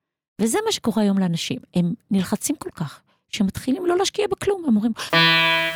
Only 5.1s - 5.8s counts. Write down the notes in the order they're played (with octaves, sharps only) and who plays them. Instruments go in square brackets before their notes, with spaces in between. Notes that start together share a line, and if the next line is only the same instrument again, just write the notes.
[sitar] E3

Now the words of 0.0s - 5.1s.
וזה מה שקורה היום לאנשים, הם נלחצים כל כך, שמתחילים לא להשקיע בכלום, הם אומרים,